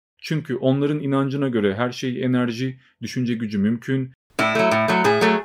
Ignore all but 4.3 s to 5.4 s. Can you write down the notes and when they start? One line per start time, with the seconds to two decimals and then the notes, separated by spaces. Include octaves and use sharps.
4.39 A2 E4
4.55 F#3 A3
4.71 A2
4.88 F#3 A3
5.04 A2 G#4
5.21 F#3 A3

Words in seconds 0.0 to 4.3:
Çünkü onların inancına göre her şey enerji, düşünce gücü mümkün